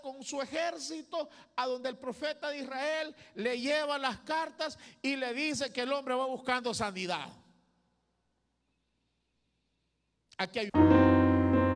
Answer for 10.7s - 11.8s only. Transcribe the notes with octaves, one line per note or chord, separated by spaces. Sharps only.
F#2 E3 D#4
C4
C4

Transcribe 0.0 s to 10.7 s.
con su ejército a donde el profeta de Israel le lleva las cartas y le dice que el hombre va buscando sanidad. Aquí hay